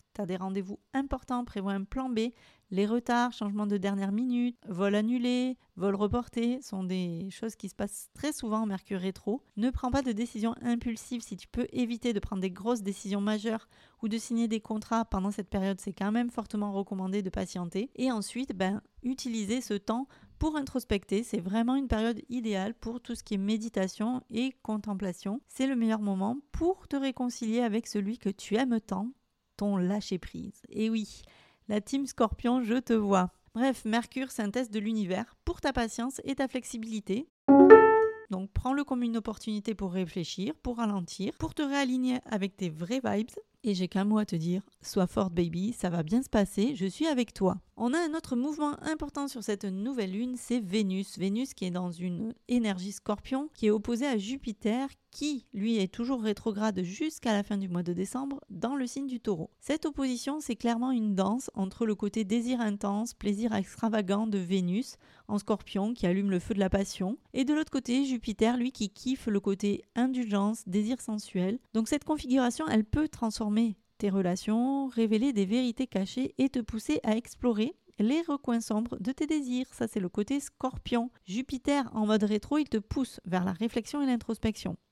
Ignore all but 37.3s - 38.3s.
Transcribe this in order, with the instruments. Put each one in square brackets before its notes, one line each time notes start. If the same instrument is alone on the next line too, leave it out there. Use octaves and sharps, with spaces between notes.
[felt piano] C#4
F#4
A4